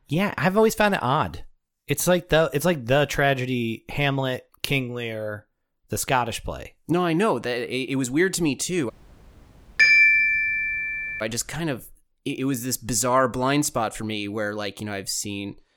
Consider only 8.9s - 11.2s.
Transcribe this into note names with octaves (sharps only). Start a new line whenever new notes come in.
A6 D7